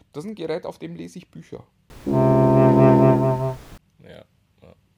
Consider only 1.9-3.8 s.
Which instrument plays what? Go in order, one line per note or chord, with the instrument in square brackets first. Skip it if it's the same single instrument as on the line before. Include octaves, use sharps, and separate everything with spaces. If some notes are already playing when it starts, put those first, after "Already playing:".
[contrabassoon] C#2 [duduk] C3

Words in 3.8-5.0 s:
Ja.